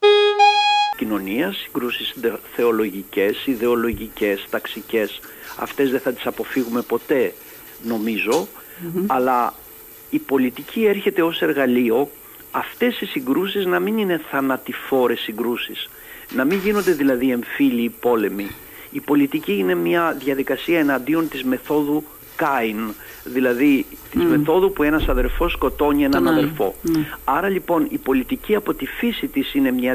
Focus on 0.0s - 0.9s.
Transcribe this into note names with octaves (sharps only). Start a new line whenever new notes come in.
G#4
G#5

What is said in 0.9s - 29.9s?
κοινωνίας συγκρούσεις θεολογικές, ιδεολογικές, ταξικές. Αυτές δεν θα τις αποφύγουμε ποτέ αλλά η πολιτική έρχεται ως εργαλείο αυτές οι συγκρούσεις να μην είναι θανατηφόρες συγκρούσεις, να μην γίνονται δηλαδή εμφύλοι πόλεμοι. Η πολιτική είναι μια διαδικασία εναντίον της μεθόδου Κάιν, δηλαδή της μεθόδου που ένας αδερφός σκοτώνει έναν αδερφό. Άρα λοιπόν η πολιτική από τη φύση της είναι μια